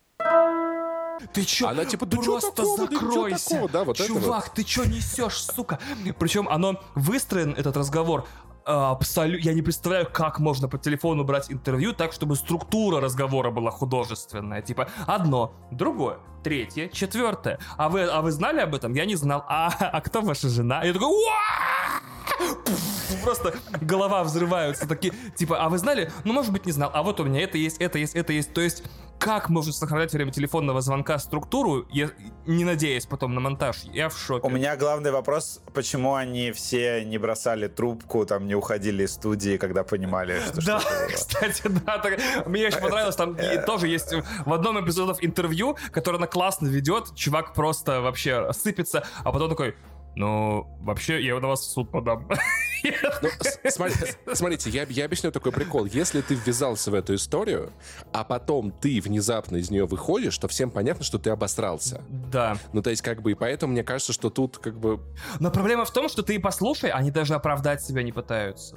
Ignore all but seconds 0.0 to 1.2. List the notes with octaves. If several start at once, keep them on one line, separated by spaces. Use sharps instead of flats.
E5
D#4
E4